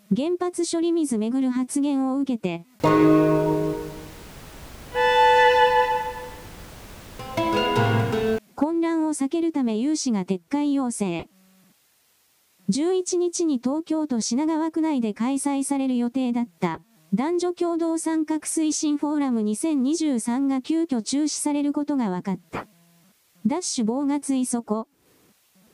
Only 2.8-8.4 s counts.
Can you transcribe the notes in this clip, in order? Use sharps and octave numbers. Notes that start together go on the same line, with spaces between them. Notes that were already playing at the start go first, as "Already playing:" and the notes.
D#3 F#3 G#3 D#4
B4 A5
C4
E4
G#3 B3 F5
A2 C3 A#3
F#2
A3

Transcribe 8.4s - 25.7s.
混乱を避けるため有志が撤回要請。11日に東京都品川区内で開催される予定だった 男女共同参画推進フォーラム2023が急遽中止されることが分かった。ダッシュ棒がついそこ。